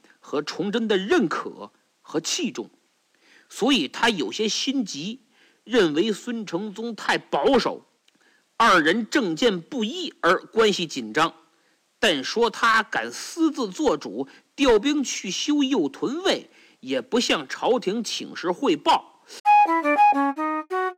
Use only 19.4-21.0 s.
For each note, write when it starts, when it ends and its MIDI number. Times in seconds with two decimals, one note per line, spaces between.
19.45 19.65 80
19.66 19.81 64
19.83 19.96 62
19.96 20.10 80
20.13 20.29 61
20.36 20.59 63
20.70 20.87 66